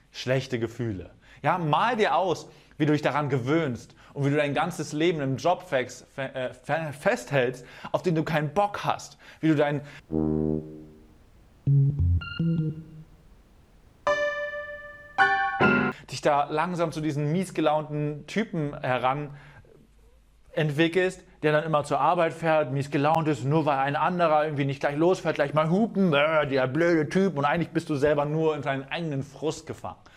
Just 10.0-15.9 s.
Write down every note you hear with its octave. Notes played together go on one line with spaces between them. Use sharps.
D#2
C#3
F2
F6
E3
D#3
D5
G5 C#6 F#6 G6 A6
G1 F#3 G#3 B3 F6 E7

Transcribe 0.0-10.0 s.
schlechte Gefühle. Ja, mal dir aus, wie du dich daran gewöhnst und wie du dein ganzes Leben im Job äh, festhältst, auf den du keinen Bock hast, wie du dein,